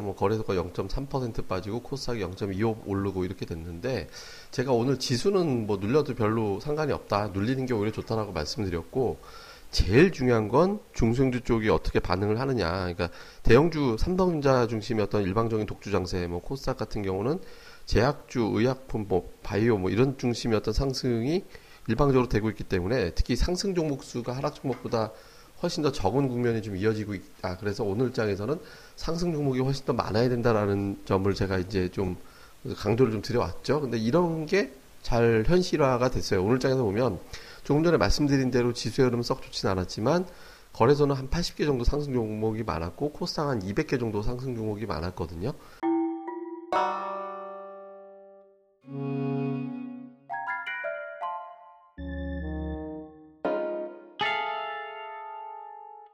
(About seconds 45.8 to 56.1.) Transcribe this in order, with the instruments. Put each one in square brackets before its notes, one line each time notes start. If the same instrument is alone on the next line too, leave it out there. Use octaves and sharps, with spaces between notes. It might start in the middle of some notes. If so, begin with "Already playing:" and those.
[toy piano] E4 G5 D6
F4
[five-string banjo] G3 F#4 [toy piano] D5 A#5 E6
[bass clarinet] C#3 [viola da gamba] B3 C#4
[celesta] F5 G5 A#5 G#6
B5 F6 G#6 A6 C7
F#6 A#6 C7 D7 F#7
D5 E5 F6
F5 A5 C6
[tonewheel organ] D2 F3 A6 [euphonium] C#4
[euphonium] D#3
[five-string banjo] G#3 C#4 D#4 F4 B4
[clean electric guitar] G#4 A4 E5 F5